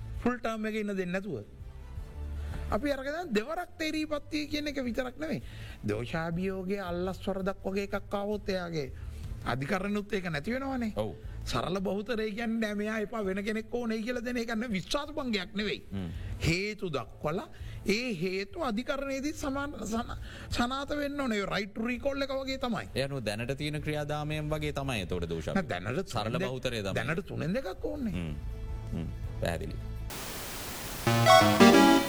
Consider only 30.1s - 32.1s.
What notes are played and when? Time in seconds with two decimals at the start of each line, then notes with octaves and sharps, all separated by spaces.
31.07 A#2
31.26 E5 F#5 C#6
31.41 G#2
31.60 G3 A#3 G4
31.73 C#4 E4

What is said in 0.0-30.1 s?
ෆුල්ටාම එක ඉන්න දෙන්න නැතුව. අපි අරගද දෙවරක් තේරී පත්තිය කියන එක විතරක් නෙවේ. දෝෂාභියෝගේ අල්ලස් වරදක් වගේ එකක් කාවොත්තයාගේ අධිකරනුත් ඒක නැතිවෙනවානේ ඔවු. සරල බෞතරය ගැන් නෑමයා එපා වෙන කෙනෙක් ඕනේ කියල දෙන එකන්න විශ්වාස පංගයක් නෙවෙයි. හේතු දක්වල ඒ හේතු අධිකරණයේදී සමාන සනාත වෙන්න නේ රයිට රීකොල්ල එක වගේ තමයි. යනු දැනට තියෙන ක්‍රියාදාමයෙන් වගේ තමයි තොට දෝෂ දැනට සරල බෞතරය දැනට තුනෙන් දෙකක් ඕන්නේ පැදිලි.